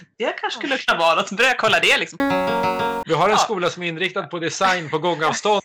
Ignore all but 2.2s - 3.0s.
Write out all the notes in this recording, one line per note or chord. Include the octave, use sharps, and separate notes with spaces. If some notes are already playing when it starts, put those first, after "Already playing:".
Already playing: C#4
F#3
A#3
F#3
A#3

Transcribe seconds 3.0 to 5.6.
Vi har en ja. skola som är inriktad på design på gångavstånd.